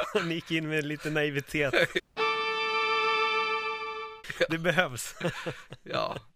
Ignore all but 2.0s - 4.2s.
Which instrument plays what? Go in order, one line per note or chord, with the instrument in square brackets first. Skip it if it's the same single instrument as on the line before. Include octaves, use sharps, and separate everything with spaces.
[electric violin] A4 D6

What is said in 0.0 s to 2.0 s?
ni gick in med lite naivitet.